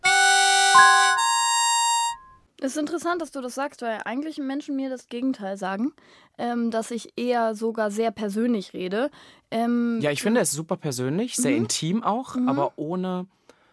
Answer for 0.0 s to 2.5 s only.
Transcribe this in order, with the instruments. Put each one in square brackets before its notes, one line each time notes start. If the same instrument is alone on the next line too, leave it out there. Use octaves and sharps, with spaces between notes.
[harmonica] G4 F#5 [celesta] C#7
[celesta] C6 G#6
[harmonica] A#5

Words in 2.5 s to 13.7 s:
Es ist interessant, dass du das sagst, weil eigentlich Menschen mir das Gegenteil sagen, ähm, dass ich eher sogar sehr persönlich rede. Ähm, Ja, ich finde es super persönlich, sehr intim auch, aber ohne,